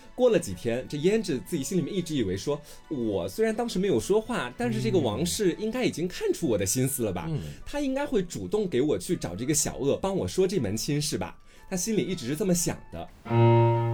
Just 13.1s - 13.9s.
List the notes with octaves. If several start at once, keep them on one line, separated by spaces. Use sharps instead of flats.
A#2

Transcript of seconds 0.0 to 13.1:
过了几天，这胭脂自己心里面一直以为说，我虽然当时没有说话，但是这个王氏应该已经看出我的心思了吧？他应该会主动给我去找这个小鄂，帮我说这门亲事吧？他心里一直是这么想的。